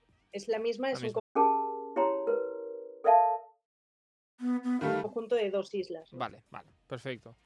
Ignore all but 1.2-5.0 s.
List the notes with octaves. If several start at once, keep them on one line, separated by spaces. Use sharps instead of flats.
C#4 G4 G#4 A#4 A5
E4 G4 C#5 A#5 C6
A#4 B4
A4 A#4 D5 E5 F5 A5
B3
B3
D#3 G3 A3 F5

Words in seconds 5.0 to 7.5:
un conjunto de dos islas. Vale, vale, perfecto.